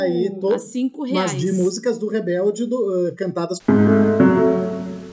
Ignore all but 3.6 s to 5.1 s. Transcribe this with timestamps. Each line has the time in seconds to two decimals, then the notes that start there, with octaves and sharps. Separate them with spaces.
3.68 G#2
3.86 A3
4.03 A3
4.20 F#3
4.37 A3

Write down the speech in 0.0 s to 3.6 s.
aí, tô... A 5 reais. mas de músicas do Rebelde do, uh, cantadas